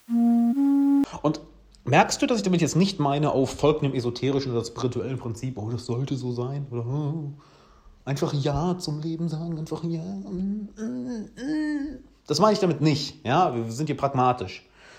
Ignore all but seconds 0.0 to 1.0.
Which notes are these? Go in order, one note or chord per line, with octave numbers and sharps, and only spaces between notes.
A#3
C#4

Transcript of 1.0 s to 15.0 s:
Und merkst du, dass ich damit jetzt nicht meine, auf oh, folgt einem esoterischen oder spirituellen Prinzip, oh, das sollte so sein, oder oh, einfach Ja zum Leben sagen, einfach Ja. Das meine ich damit nicht. Ja, wir sind hier pragmatisch.